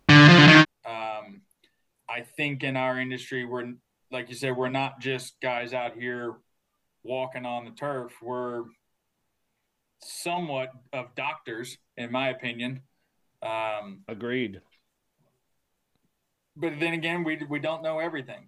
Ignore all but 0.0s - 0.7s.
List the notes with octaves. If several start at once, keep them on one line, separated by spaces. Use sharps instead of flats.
D3
F3
D3
D#3